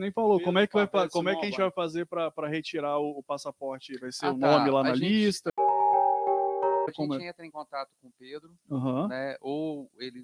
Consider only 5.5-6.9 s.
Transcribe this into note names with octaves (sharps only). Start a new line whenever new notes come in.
G4 A#4 C#5 G#5
A#5
G#5
G4 A#4 C#5 G5
G4 A#4 C#5 G5
G4 A#4 C#5 A#5